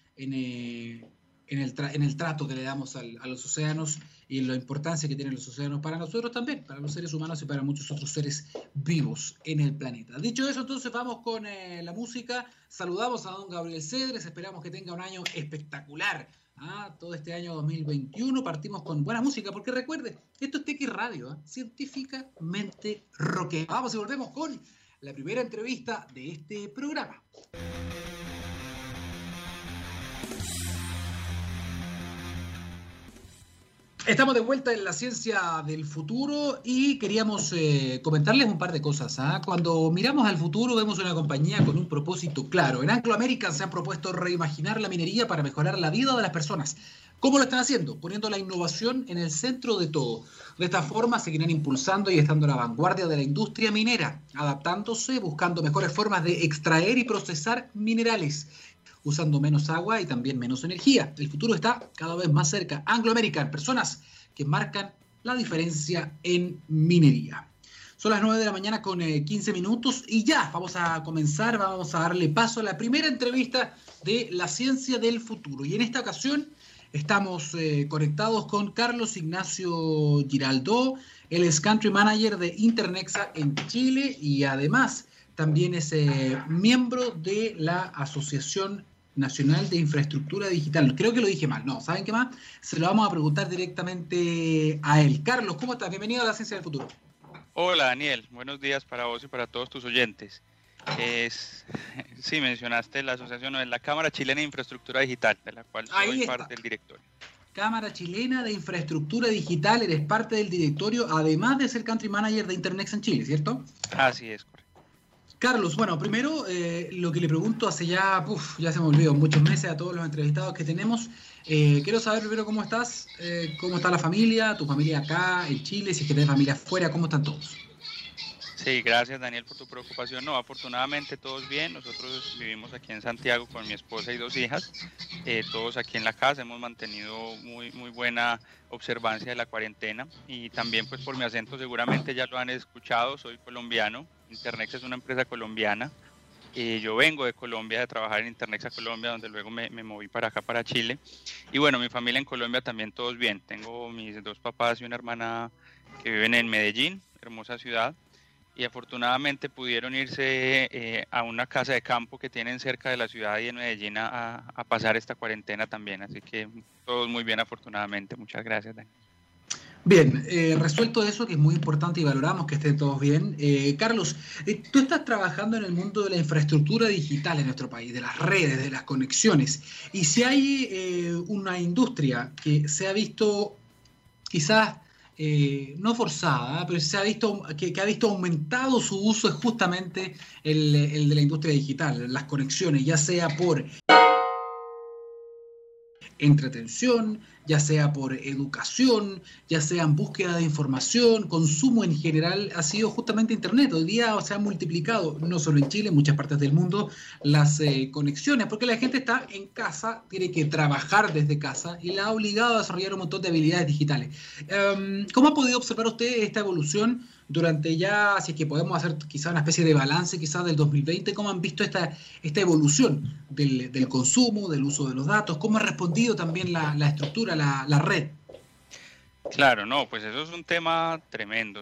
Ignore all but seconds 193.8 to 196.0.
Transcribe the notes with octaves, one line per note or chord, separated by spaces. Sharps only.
G#4 A#4 C5 F#5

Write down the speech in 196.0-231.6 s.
entretención, ya sea por educación, ya sea en búsqueda de información, consumo en general, ha sido justamente Internet. Hoy día se ha multiplicado, no solo en Chile, en muchas partes del mundo, las eh, conexiones, porque la gente está en casa, tiene que trabajar desde casa y la ha obligado a desarrollar un montón de habilidades digitales. Em, ¿Cómo ha podido observar usted esta evolución? durante ya, si es que podemos hacer quizá una especie de balance quizás del 2020, ¿cómo han visto esta, esta evolución del, consumo, del uso de los datos? ¿Cómo ha respondido también la, estructura, la, red? Claro, no, pues eso es un tema tremendo.